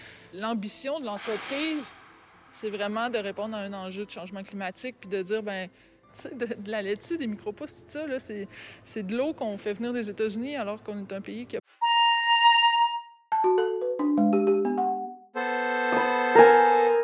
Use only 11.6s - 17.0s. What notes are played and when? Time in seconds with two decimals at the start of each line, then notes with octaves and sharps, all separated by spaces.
11.81 A#5
13.32 A5
13.44 F#4
13.58 A4
13.81 B4
13.99 D4
14.18 G#3
14.33 G4
14.47 G4
14.65 B3
14.78 F#5
15.36 B3 A4 C5
15.92 B5 D#6
16.35 A#4 G#5